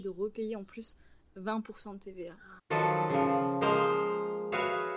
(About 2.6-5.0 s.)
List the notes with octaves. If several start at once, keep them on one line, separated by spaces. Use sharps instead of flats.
D#3 F3 F#3 A4 B4 A5
C#3 F3
F3 G#3 A#3 A#4 C5 F5
F#4 G#4 B4 C#5 E5 F5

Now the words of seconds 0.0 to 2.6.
de repayer en plus 20% de TVA